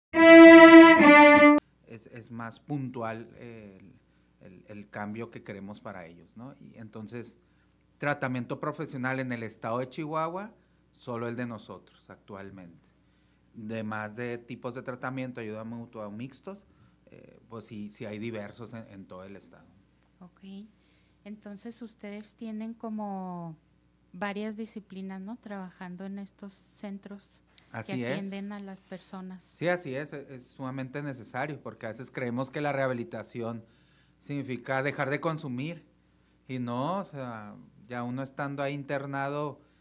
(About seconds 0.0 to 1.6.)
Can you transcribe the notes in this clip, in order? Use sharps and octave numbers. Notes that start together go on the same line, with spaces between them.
E4
D4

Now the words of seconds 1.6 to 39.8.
es, más puntual el, cambio que queremos para ellos, ¿no? Y entonces, tratamiento profesional en el estado de Chihuahua, solo el de nosotros actualmente. Demás de tipos de tratamiento, ayuda mutua mixtos, eh, pues sí, sí hay diversos en, todo el estado. Ok, entonces ustedes tienen como varias disciplinas, ¿no? Trabajando en estos centros Así que atienden a las personas. Sí, así es, es sumamente necesario, porque a veces creemos que la rehabilitación significa dejar de consumir, y no, o sea, ya uno estando ahí internado,